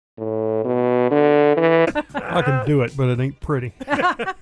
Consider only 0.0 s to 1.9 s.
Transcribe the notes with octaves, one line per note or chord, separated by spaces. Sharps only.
A2
B2
D3
E3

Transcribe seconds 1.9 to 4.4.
I can do it, but it ain't pretty.